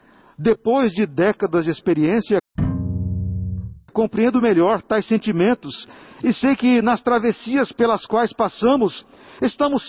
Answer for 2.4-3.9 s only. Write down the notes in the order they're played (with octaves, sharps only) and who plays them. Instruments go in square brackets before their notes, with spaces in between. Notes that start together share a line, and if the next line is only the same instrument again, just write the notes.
[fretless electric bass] D1 E3 C4 [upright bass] F#2 B2